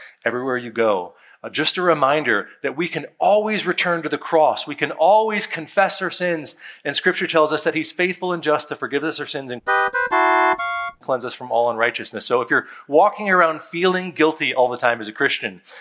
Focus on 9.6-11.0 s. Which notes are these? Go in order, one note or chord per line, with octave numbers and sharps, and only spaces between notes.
G4 B4 D#5
B4 C5
E4 F#4 A5 C6
F5 C#6